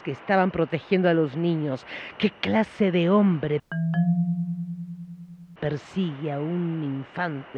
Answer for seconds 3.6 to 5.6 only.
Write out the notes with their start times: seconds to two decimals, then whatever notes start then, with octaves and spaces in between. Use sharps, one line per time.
3.72 E3
3.94 F3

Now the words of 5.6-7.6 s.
persigue a un infante